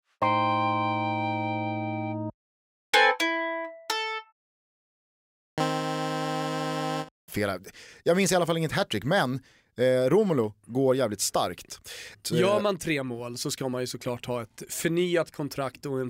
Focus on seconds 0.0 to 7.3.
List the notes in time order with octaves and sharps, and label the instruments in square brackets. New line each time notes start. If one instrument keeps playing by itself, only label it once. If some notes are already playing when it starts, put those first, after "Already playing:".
[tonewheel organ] A2 D#4 [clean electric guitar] C5 [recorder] G5 [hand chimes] A#5
[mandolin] C4 A4 B4 G#5
E4
A4
[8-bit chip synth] D#3 C4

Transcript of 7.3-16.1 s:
fel. Jag minns i alla fall inget hattrick, men Eh, Romulo går jävligt starkt. Gör man tre mål så ska man ju såklart ha ett förnyat kontrakt och en